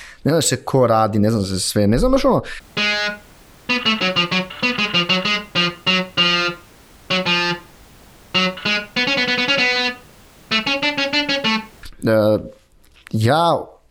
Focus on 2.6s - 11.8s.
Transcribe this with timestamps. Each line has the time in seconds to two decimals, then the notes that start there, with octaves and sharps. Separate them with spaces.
2.77 G#3
3.70 B3
3.86 A3
4.01 F#3
4.16 F3
4.32 F#3
4.63 B3
4.78 G#3
4.94 F3
5.10 F#3
5.25 G#3
5.56 F3
5.87 F#3
6.18 F3
7.11 F#3
7.26 F3
8.35 F#3
8.66 G#3
8.97 B3
9.07 C#4
9.17 B3
9.28 B3
9.38 B3
9.48 C#4
9.58 B3
10.52 A3
10.67 C#4
10.83 D4
10.98 C#4
11.13 D4
11.29 C#4
11.45 A3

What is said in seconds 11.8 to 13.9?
e, ja